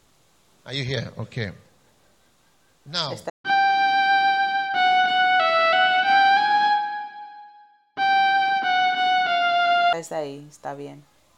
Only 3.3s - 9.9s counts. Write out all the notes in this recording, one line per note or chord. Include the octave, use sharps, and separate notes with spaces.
G5
F#5
F#5
E5
F#5
G5
G#5
G5
F#5
F#5
F5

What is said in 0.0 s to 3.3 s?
Are you here? Okay. Now,